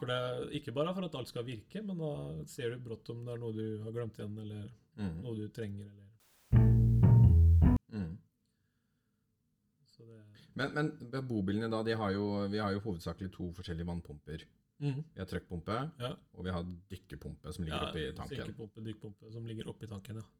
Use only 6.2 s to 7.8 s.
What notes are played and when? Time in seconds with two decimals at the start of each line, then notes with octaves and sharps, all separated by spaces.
6.53 A#1 A2 E3 A3
7.03 A#2 C#3 F#3
7.24 E2
7.62 F#1 F#2 B2 B3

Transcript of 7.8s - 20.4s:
Mm. Så det Men, men bobilene da, de har jo, vi har jo hovedsakelig to forskjellige vannpumper. Mhm. Vi har trøkkpumpe, Ja. og vi har dykkerpumpe som ligger ja, oppi tanken. Dykkerpumpe, dykkpumpe som ligger oppi tanken, ja.